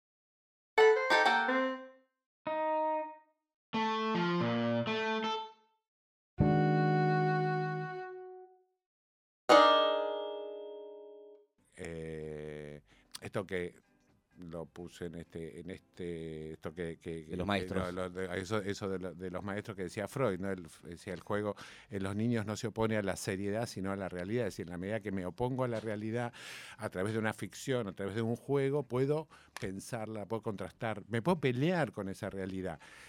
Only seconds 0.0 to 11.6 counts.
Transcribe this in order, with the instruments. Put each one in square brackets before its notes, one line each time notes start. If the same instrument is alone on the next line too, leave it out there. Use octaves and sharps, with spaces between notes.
[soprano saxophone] A4 [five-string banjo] F#5 B5
[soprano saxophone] C5
[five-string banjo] D#4 G4 A4
[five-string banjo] A#3 A4 F#5 [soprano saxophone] G5
[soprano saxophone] C4
[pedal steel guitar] D#4
[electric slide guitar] A3
F3
A#2
A3
A4
[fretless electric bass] D#3 G#3 D4 [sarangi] F#4
[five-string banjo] D4 D#4 G#4 A#4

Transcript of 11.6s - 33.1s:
eh, esto que lo puse en este en este esto que, que- De los maestros. lo- lo- de- eso eso de, lo- de los maestros que decía Freud no El- decía el juego en los niños no se opone a la seriedad sino a la realidad es decir en la medida que me opongo a la realidad a través de una ficción a través de un juego puedo pensarla puedo contrastar me puedo pelear con esa realidad